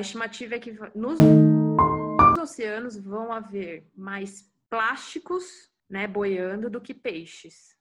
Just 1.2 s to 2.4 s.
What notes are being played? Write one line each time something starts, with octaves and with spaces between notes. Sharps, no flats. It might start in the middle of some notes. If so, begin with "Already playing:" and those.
Already playing: D#3 A3 D#4
C6
D6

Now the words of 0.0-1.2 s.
estimativa é que nos